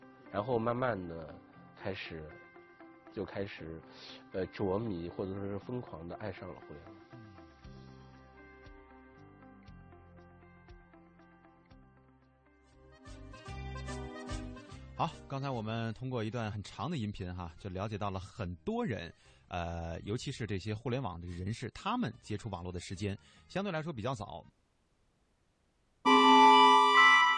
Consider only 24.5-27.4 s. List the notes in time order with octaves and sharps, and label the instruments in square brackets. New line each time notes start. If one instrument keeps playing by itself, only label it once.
[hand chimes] C4 G#4 C6 [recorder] A5 [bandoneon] B5 D6
[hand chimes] C6 E6 [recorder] B6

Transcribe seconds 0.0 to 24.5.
然后慢慢的开始。就开始，呃，着迷或者说是疯狂的爱上了互联网。好，刚才我们通过一段很长的音频哈，就了解到了很多人。呃，尤其是这些互联网的人士，他们接触网络的时间相对来说比较早。